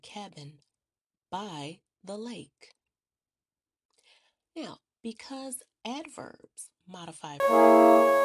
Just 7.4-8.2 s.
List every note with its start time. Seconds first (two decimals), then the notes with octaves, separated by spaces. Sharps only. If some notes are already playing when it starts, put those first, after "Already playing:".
Already playing: C#5
7.49 A#3 E4 G#4